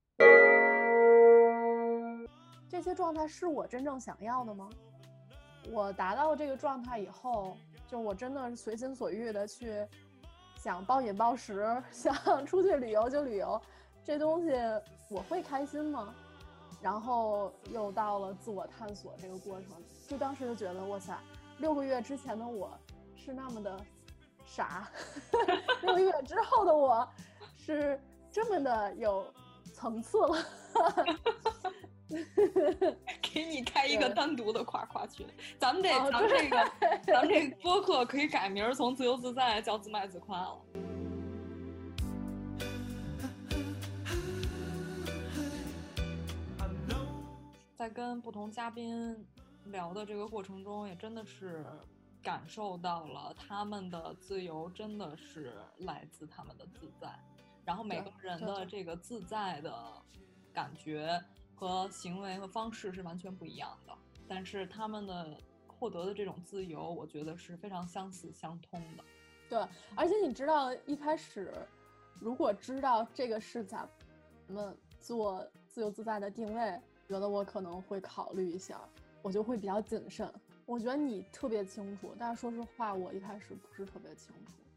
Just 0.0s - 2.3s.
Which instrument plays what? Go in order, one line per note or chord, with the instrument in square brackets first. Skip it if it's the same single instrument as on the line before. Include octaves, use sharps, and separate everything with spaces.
[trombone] A#3 [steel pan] G#4 C#5 D#5 [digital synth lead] A#4 [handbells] B6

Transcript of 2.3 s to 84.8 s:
这些状态是我真正想要的吗？我达到这个状态以后，就我真的随心所欲的去想暴饮暴食， 想出去旅游就旅游，这东西我会开心吗？然后又到了自我探索这个过程，就当时就觉得，哇塞，六个月之前的我是那么的。傻，六个月之后的我，是这么的有层次了。给你开一个单独的夸夸群，咱们这咱们这个咱们这个播客可以改名，从自由自在叫自卖自夸了。在跟不同嘉宾聊的这个过程中，也真的是。感受到了他们的自由真的是来自他们的自在，然后每个人的这个自在的感觉和行为和方式是完全不一样的，但是他们的获得的这种自由，我觉得是非常相似相通的。对，而且你知道一开始如果知道这个是咱们做自由自在的定位，觉得我可能会考虑一下，我就会比较谨慎。我觉得你特别清楚，但是说实话，我一开始不是特别清楚。